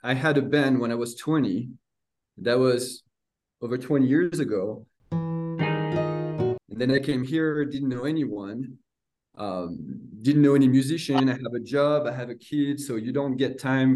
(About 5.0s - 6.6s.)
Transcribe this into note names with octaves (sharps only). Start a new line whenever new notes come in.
E3
D#3 G3 D#4 G#4
F4 D#5
A#2 F#4